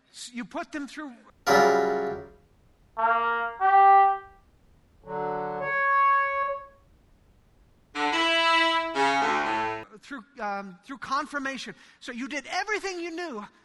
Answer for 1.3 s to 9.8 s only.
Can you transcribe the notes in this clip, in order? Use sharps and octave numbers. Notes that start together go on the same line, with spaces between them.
C#3 F#3 G3 E4 F4 A#4
A#3
G4
D3 F#3
C#5
D3
E4
C#3
D2
A2